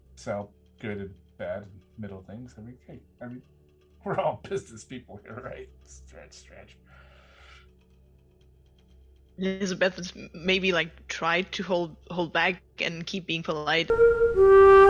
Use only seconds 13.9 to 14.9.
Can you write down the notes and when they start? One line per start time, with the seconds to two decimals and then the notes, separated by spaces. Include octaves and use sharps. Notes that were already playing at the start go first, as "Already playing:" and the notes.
Already playing: A#4
14.34 G4